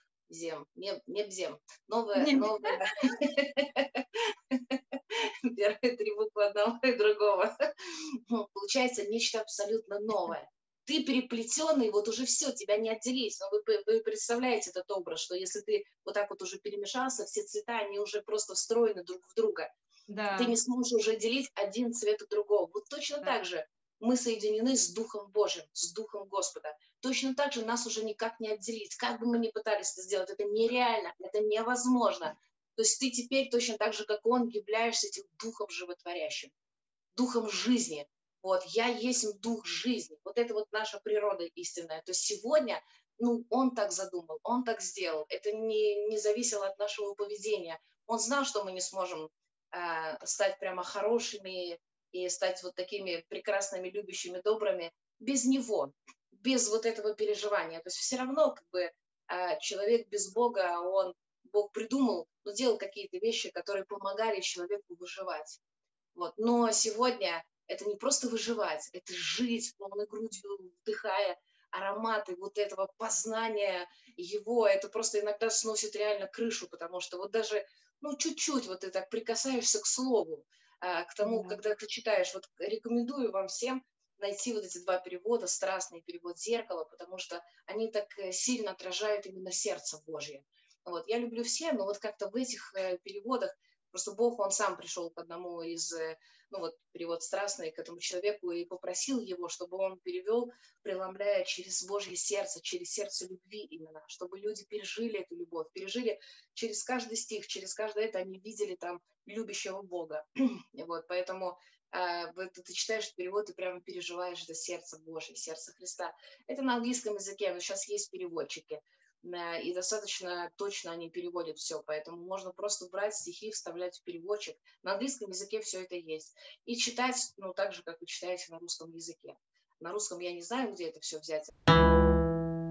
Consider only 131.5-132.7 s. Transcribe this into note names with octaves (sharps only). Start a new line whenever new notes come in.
C#2 E3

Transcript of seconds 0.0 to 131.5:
зем, не, бзем. Новое, новое. Первые три буквы одного и другого. Получается нечто абсолютно новое. Ты переплетенный, вот уже все, тебя не отделить. Но вы, вы представляете этот образ, что если ты вот так вот уже перемешался, все цвета, они уже просто встроены друг в друга. Да. Ты не сможешь уже делить один цвет от другого. Вот точно да. так же мы соединены с Духом Божьим, с Духом Господа. Точно так же нас уже никак не отделить. Как бы мы ни пытались это сделать, это нереально, это невозможно. То есть ты теперь точно так же, как он, являешься этим духом животворящим, духом жизни. Вот, я есть дух жизни. Вот это вот наша природа истинная. То есть сегодня, ну, он так задумал, он так сделал. Это не, не зависело от нашего поведения. Он знал, что мы не сможем э, стать прямо хорошими и стать вот такими прекрасными, любящими, добрыми без него, без вот этого переживания. То есть все равно как бы э, человек без Бога, он Бог придумал, но делал какие-то вещи, которые помогали человеку выживать. Вот. Но сегодня это не просто выживать, это жить полной грудью, вдыхая ароматы вот этого познания его, это просто иногда сносит реально крышу, потому что вот даже, ну, чуть-чуть вот ты так прикасаешься к слову, а, к тому, mm-hmm. когда ты читаешь, вот рекомендую вам всем найти вот эти два перевода, страстный перевод зеркала, потому что они так э, сильно отражают именно сердце Божье. Вот. Я люблю все, но вот как-то в этих э, переводах просто Бог, он сам пришел к одному из, э, ну вот перевод страстный, к этому человеку и попросил его, чтобы он перевел, преломляя через Божье сердце, через сердце любви именно, чтобы люди пережили эту любовь, пережили через каждый стих, через каждое это они видели там любящего Бога. вот, поэтому э, ты читаешь перевод и прямо переживаешь это сердце Божье, сердце Христа. Это на английском языке, но сейчас есть переводчики. Э, и достаточно точно они переводят все, поэтому можно просто брать стихи, вставлять в переводчик. На английском языке все это есть. И читать, ну, так же, как вы читаете на русском языке. На русском я не знаю, где это все взять.